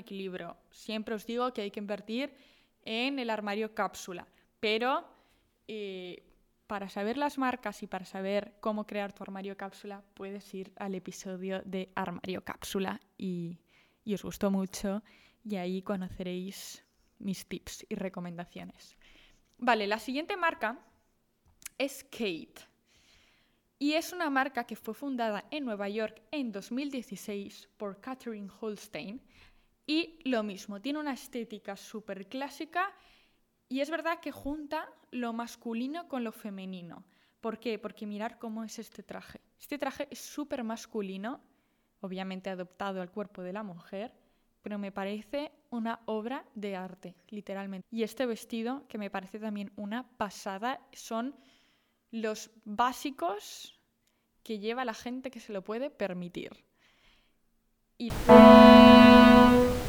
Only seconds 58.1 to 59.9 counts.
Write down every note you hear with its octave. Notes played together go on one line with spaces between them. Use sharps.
A3 B3